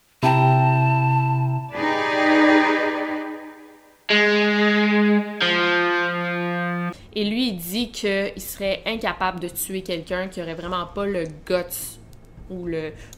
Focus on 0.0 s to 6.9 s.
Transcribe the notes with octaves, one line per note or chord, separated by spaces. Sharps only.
C3 E4 G5 A5 A#5
D#4 G4 G#4 B4 D5
G#3
F3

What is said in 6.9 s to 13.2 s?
et lui, il dit qu'il serait incapable de tuer quelqu'un qui aurait vraiment pas le guts ou le,